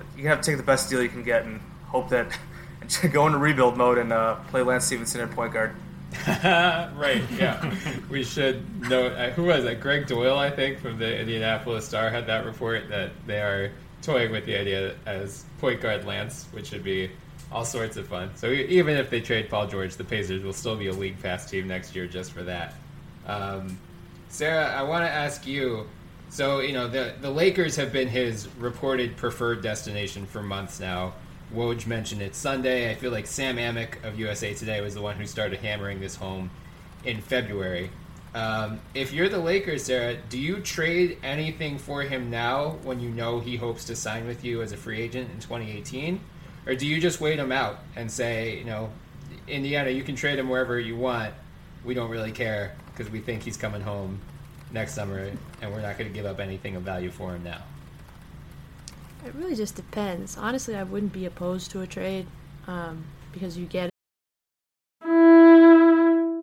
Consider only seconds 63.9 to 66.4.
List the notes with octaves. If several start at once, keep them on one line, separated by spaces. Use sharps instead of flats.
E4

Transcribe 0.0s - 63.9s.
You have to take the best deal you can get and hope that and go into rebuild mode and uh, play Lance Stephenson at point guard. right. Yeah. we should note uh, who was it? Gregg Doyel, I think, from the Indianapolis Star had that report that they are toying with the idea as point guard Lance, which would be all sorts of fun. So even if they trade Paul George, the Pacers will still be a league pass team next year just for that. Um, Sarah, I want to ask you. So you know the the Lakers have been his reported preferred destination for months now. Woj mentioned it Sunday. I feel like Sam Amick of USA Today was the one who started hammering this home in February. Um, if you're the Lakers, Sarah, do you trade anything for him now when you know he hopes to sign with you as a free agent in 2018? Or do you just wait him out and say, you know, Indiana, you can trade him wherever you want. We don't really care because we think he's coming home next summer and we're not going to give up anything of value for him now? It really just depends. Honestly, I wouldn't be opposed to a trade um, because you get